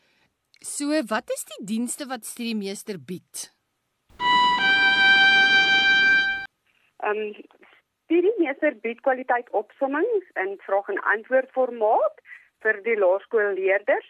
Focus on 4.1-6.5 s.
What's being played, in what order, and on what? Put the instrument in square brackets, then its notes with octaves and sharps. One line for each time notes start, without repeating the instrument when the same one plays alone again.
[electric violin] B5
G5